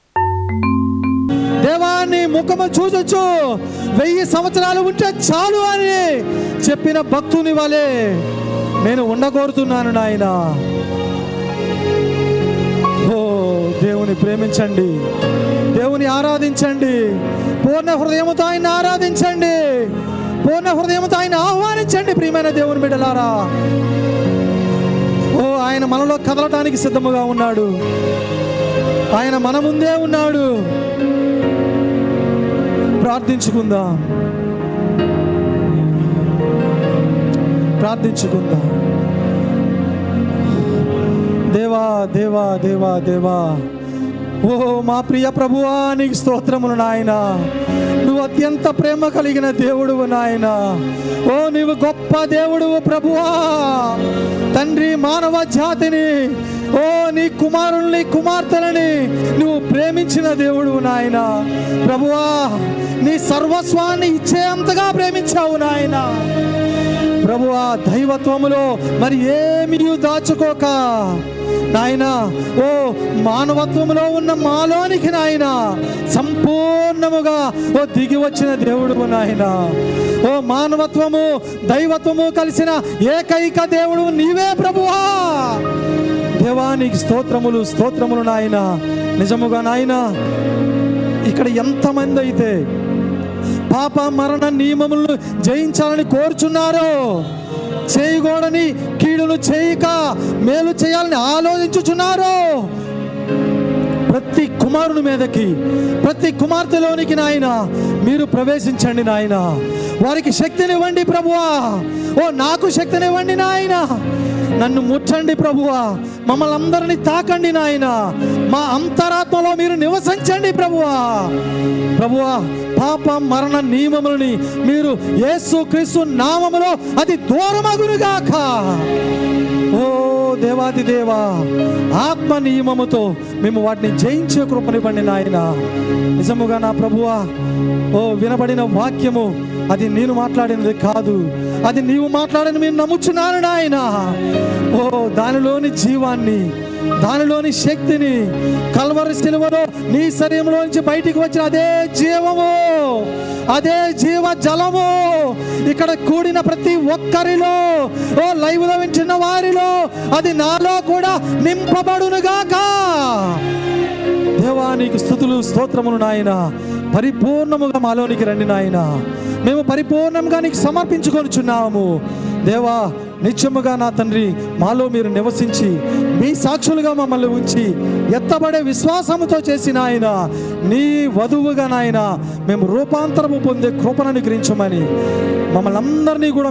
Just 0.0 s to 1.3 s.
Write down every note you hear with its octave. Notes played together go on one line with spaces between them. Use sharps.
F#2
A3
C4
C4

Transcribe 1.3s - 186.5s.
దేవాన్ని ముఖము చూసొచ్చు వెయ్యి సంవత్సరాలు ఉంటే చాలు అని చెప్పిన భక్తుని వలె నేను ఉండగోరుతున్నాను నాయన. ఓ దేవుని ప్రేమించండి. దేవుని ఆరాధించండి. పూర్ణ హృదయముతో ఆయన ఆరాధించండి. పూర్ణ హృదయముతో ఆయన ఆహ్వానించండి ప్రియమైన దేవుని బిడ్డలారా. ఓ ఆయన మనలో కదలటానికి సిద్ధముగా ఉన్నాడు. ఆయన మన ముందే ఉన్నాడు. ప్రార్థించుకుందాం. ప్రార్థించుకుందాం. దేవా దేవా దేవా దేవా. ఓ మా ప్రియ ప్రభువా నీకు స్తోత్రములు నాయన. నువ్వు అత్యంత ప్రేమ కలిగిన దేవుడువు నాయన. ఓ నీవు గొప్ప దేవుడువు ప్రభువా. తండ్రి మానవ జాతిని ఓ నీ కుమారుల్ని కుమార్తెలని నువ్వు ప్రేమించిన దేవుడు నాయన. ప్రభువా నీ సర్వస్వాన్ని ఇచ్చేంతగా ప్రేమించావు నాయన. ప్రభువా దైవత్వములో మరి ఏమీ దాచుకోక నాయన ఓ మానవత్వములో ఉన్న మాలోనికి నాయన సంపూర్ణముగా ఓ దిగి వచ్చిన దేవుడు నాయన. ఓ మానవత్వము దైవత్వము కలిసిన ఏకైక దేవుడు నీవే ప్రభువా. దేవానికి స్తోత్రములు స్తోత్రములు నాయన. నిజముగా నాయన ఇక్కడ ఎంతమంది అయితే పాప మరణ నియమములను జయించాలని కోరుచున్నారో చేయకూడని కీడును చేయక మేలు చేయాలని ఆలోచించుచున్నారో. ప్రతి కుమారుని మీదకి ప్రతి కుమార్తెలోనికి నాయన మీరు ప్రవేశించండి నాయన. వారికి శక్తినివ్వండి ప్రభువా. ఓ నాకు శక్తినివ్వండి నాయన. నన్ను ముట్టండి ప్రభువా. మమ్మల్ని అందరినీ తాకండి నాయన. మా అంతరాత్మలో మీరు నివసించండి ప్రభువా. ప్రభువా పాప మరణ నియమములని మీరు యేసు క్రీస్తు నామములో అది దూరమగునుగాక. ఓ దేవాది దేవా ఆత్మ నియమముతో మేము వాటిని జయించే కృపనివ్వండి నాయన. నిజముగా నా ప్రభువా ఓ వినబడిన వాక్యము అది నేను మాట్లాడినది కాదు. అది నీవు మాట్లాడని మేము నమ్ముచున్నాను నాయన. ఓ దానిలోని జీవాన్ని దానిలోని శక్తిని కల్వరి సిలువలో నీ శరీరంలో నుంచి బయటికి వచ్చిన అదే జీవము అదే జీవ జలము ఇక్కడ కూడిన ప్రతి ఒక్కరిలో ఓ లైవ్లో వింటున్న వారిలో అది నాలో కూడా నింపబడునుగాక. దేవానికి స్థుతులు స్తోత్రములు నాయనా. పరిపూర్ణముగా మాలోనికి రండి నాయన. మేము పరిపూర్ణంగా నీకు సమర్పించుకొనిచున్నాము దేవా నిత్యముగా నా తండ్రి మాలో మీరు నివసించి మీ సాక్షులుగా మమ్మల్ని ఉంచి ఎత్తబడే విశ్వాసముతో చేసిన ఆయన నీ వధువుగా నాయన మేము రూపాంతరము పొందే కృపను అనుగ్రహించమని మమ్మల్ని అందరినీ కూడా